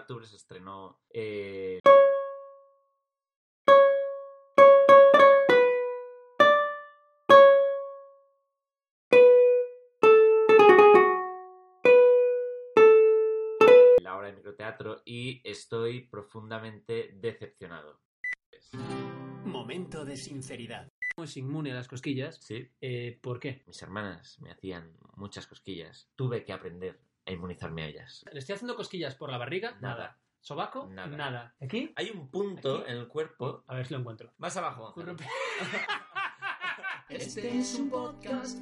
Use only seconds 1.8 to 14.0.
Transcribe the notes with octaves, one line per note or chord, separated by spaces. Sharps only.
C#5
C#5
C#5
C#5
D5
C#5
B4
D5
C#5
B4
A4
A4
G#4
F#4
G#4
F#4
B4
A4
A4
B4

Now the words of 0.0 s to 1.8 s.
octubre se estrenó eh,